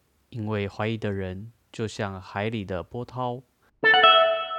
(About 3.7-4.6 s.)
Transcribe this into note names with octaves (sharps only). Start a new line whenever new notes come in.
A4
F#5
E5